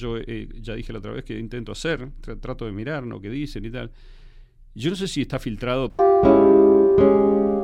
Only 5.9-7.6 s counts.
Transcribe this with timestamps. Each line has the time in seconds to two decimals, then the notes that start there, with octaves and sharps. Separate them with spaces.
5.99 F4 G4
6.23 G#3 C#4 E4
6.98 G#3 C#4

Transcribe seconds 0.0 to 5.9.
yo eh, ya dije la otra vez que intento hacer, tra- trato de mirar lo que dicen y tal, yo no sé si está filtrado